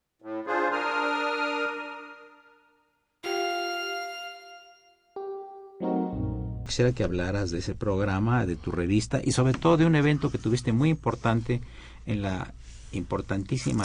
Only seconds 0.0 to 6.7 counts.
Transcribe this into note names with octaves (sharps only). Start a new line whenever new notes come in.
A2
D4 F4 G#4 C5
D4 A#4 D#6 F6
F4 G4 F5 F6
G4
F#3 A3 C4 D#4 F#4 A#4
A#1 F#2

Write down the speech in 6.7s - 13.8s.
quisiera que hablaras de ese programa, de tu revista y sobre todo de un evento que tuviste muy importante en la importantísima